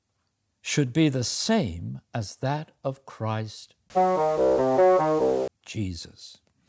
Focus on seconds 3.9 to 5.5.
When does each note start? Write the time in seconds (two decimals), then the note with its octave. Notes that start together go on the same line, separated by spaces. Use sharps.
3.95 F#3
4.16 D#3
4.37 C2
4.57 C3
4.77 F#3
4.98 D#3
5.19 C2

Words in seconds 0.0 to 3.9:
should be the same as that of Christ